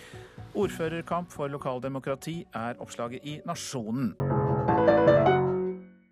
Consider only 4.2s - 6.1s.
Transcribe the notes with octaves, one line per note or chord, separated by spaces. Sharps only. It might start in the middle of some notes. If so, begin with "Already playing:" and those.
Already playing: F#1
E1
E1
A1 A5
B4
A1 D5
B4
F#1 D5
E5
F#3 F#5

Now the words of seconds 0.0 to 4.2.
Ordførerkamp for lokaldemokrati er oppslaget i Nasjonen.